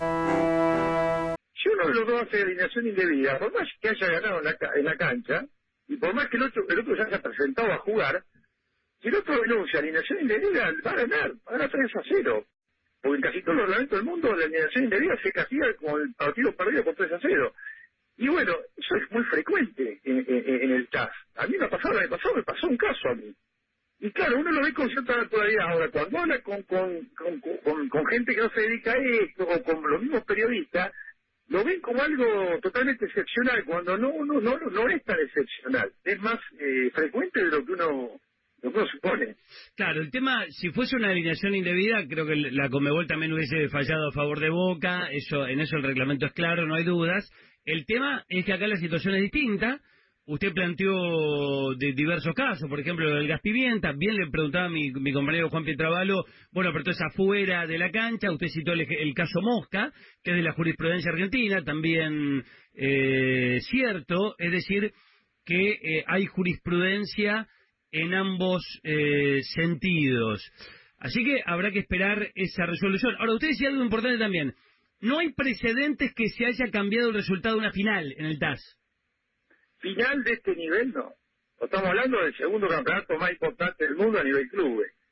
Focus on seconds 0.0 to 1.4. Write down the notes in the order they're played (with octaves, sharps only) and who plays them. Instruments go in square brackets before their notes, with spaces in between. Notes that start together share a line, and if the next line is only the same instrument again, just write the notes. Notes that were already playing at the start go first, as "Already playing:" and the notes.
Already playing: [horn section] E3 E4
G2 F3
B2 G3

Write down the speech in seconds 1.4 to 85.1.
Si uno de los dos hace alineación indebida, por más que haya ganado en la, en la cancha, y por más que el otro, el otro ya haya presentado a jugar, si el otro denuncia alineación indebida, va a ganar, va a ganar 3 a 0 porque en casi todos los reglamentos del mundo la alineación indebida se castiga como el partido perdido por 3 a 0. Y bueno, eso es muy frecuente en, el TAS. A mí me ha pasado, me pasó, me pasó un caso a mí. Y claro, uno lo ve con cierta naturalidad. Ahora, cuando habla con, con, con, con, gente que no se dedica a esto, o con los mismos periodistas, lo ven como algo totalmente excepcional, cuando no no no, no es tan excepcional. Es más eh, frecuente de lo que uno Claro, el tema, si fuese una alineación indebida, creo que la Comebol también hubiese fallado a favor de Boca, eso en eso el reglamento es claro, no hay dudas. El tema es que acá la situación es distinta. Usted planteó de diversos casos, por ejemplo, el gas pimienta. Bien le preguntaba a mi, compañero Juan Pietrabalo, bueno, pero es afuera de la cancha. Usted citó el, caso Mosca, que es de la jurisprudencia argentina, también eh, cierto. Es decir, que eh, hay jurisprudencia en ambos eh, sentidos. Así que habrá que esperar esa resolución. Ahora, usted decía algo importante también. No hay precedentes que se haya cambiado el resultado de una final en el TAS. Final de este nivel no. Estamos hablando del segundo campeonato más importante del mundo a nivel club.